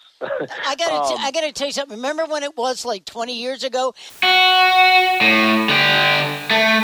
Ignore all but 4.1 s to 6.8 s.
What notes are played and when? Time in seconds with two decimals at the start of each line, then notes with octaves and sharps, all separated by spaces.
4.23 F#4
5.21 A2
5.69 D3 G4
6.51 A3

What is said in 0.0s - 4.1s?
I got to Um, I got to tell you something. Remember when it was like 20 years ago